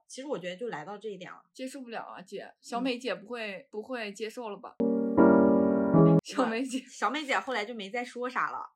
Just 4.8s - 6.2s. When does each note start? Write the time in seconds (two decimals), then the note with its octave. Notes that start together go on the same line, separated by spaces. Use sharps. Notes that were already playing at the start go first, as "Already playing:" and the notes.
Already playing: G3 A#3 C#4 A#4
5.17 G3 A#3 C#4 E4 A#4
5.94 E3 G#3 C#4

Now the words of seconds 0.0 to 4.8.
其实我觉得就来到这一点了，接受不了啊，姐，小美姐不会不会接受了吧？